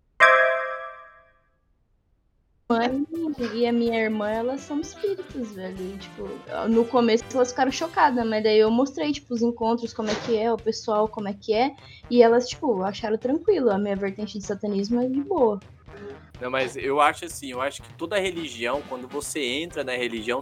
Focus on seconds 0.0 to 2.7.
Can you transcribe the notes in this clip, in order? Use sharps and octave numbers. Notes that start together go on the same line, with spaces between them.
C5 D#5 E5 D6 G#6